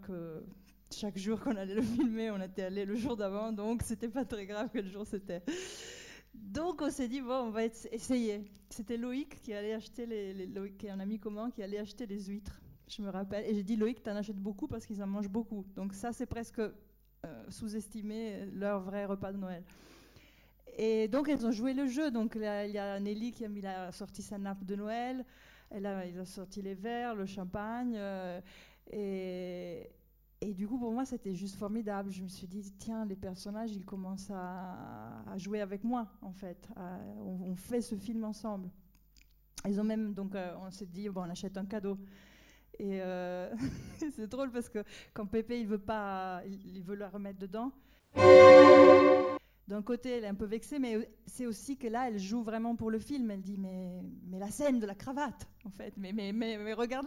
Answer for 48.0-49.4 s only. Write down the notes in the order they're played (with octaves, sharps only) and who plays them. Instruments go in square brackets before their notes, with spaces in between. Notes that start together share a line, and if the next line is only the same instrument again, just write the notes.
[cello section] D4 F#4 C5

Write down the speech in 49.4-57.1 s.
D'un côté, elle est un peu vexée, mais c'est aussi que là, elle joue vraiment pour le film. Elle dit, mais, mais la scène de la cravate, en fait, mais, mais, mais, regarde